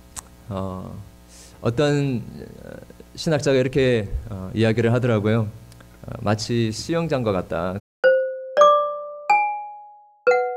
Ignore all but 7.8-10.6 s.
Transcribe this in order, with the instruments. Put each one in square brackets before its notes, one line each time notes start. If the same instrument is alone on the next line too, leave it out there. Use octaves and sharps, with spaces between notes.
[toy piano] C5
D5 D6
G#5
B4 F#5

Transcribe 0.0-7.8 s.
어, 어떤 신학자가 이렇게 어, 이야기를 하더라고요. 어, 마치 수영장과 같다.